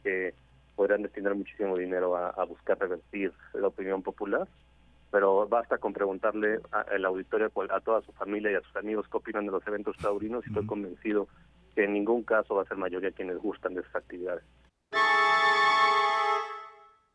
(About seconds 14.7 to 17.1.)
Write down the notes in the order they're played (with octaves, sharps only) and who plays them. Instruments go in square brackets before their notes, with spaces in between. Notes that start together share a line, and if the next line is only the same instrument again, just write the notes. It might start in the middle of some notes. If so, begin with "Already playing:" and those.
[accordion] G#4 A4 E5 [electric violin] C#6 A6